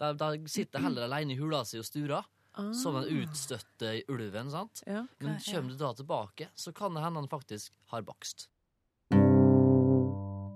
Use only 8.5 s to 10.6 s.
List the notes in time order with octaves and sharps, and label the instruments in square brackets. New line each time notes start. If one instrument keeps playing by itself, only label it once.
[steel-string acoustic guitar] G2 [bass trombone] C3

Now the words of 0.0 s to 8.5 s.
Da, da sitter heller alene i hula si og sturer. Som den utstøtte ulven. sant? Ja. Men kommer du da tilbake, så kan det hende han faktisk har bakst.